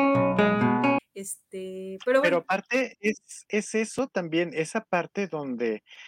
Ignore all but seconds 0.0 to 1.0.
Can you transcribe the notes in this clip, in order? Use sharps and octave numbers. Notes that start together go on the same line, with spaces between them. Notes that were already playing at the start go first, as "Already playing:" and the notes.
Already playing: C#4
B1
G#3
B2
C#4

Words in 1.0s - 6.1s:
Este, pero, bueno. pero aparte es, es eso también, esa parte donde